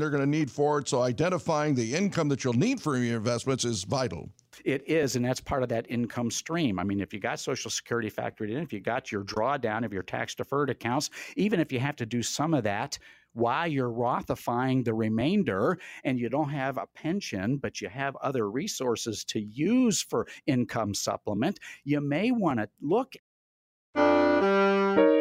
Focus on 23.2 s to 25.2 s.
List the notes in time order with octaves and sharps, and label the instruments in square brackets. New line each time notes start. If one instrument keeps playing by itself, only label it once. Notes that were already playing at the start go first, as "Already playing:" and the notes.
[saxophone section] F2 D4
G3
[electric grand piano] D#4 A#4 C#5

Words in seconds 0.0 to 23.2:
they're going to need for it. So identifying the income that you'll need for your investments is vital. It is, and that's part of that income stream. I mean, if you got Social Security factored in, if you got your drawdown of your tax deferred accounts, even if you have to do some of that while you're Rothifying the remainder and you don't have a pension, but you have other resources to use for income supplement, you may want to look